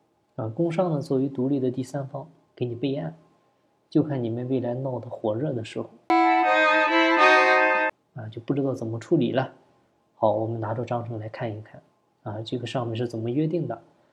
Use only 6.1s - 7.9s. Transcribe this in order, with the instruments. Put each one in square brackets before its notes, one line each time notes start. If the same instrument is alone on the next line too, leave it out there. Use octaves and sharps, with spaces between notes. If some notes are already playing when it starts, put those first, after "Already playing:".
Already playing: [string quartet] E4 [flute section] F#5
[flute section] A5
[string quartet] D#4 [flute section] C5
[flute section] A5
[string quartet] E4 [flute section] C5
[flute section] A5
[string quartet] D#4 F#4
[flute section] C5
[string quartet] D#4
[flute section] A5